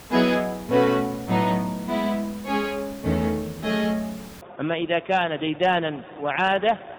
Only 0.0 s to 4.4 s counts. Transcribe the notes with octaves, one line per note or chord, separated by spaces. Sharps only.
F#3 B3 E4 G#4 D#5
B2 A3 C#4 F#4 B4
A2 F#3 B3 D#4
G#3 B3 E4
G#3 C#4 G#4 C#5
E2 D#3 A3 C#4
F#3 A3 C#4 G#4 D#5